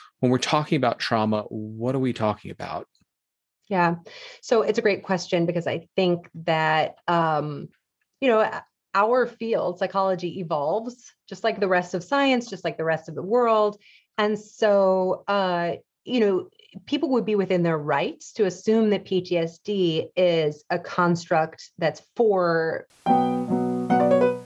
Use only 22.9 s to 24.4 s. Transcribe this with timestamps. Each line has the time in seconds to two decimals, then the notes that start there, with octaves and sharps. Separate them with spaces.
23.06 B2 F#3 B3 G5
23.48 B2 F#3 B3
23.89 B2 F#3 B3 F#5
24.00 D5
24.11 C#5
24.21 B4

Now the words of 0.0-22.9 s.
when we're talking about trauma, what are we talking about? Yeah. So it's a great question because I think that, um, you know, our field, psychology, evolves just like the rest of science, just like the rest of the world. And so, uh, you know, people would be within their rights to assume that PTSD is a construct that's for